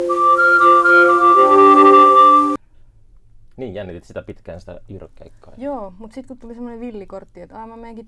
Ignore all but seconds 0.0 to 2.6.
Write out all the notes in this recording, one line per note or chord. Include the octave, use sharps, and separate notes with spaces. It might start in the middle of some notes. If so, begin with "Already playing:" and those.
Already playing: F4 C5
D6
F6
F4 C5 D6
F6
D6
D4 G4 C5
D4 G4 C5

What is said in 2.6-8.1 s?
sanomassa? Niin, jännitit sitä pitkään sitä Jyrkkeikkaa. Joo, mutta sitten kun tuli semmoinen villikortti, että mä menenkin